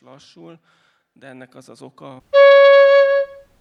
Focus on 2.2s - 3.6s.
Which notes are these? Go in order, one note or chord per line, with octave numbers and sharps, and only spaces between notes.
C#5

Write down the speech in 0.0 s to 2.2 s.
lassul, de ennek az az oka,